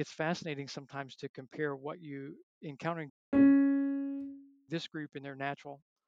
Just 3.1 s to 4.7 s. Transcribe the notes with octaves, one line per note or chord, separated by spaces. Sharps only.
C#4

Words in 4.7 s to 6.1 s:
this group in their natural.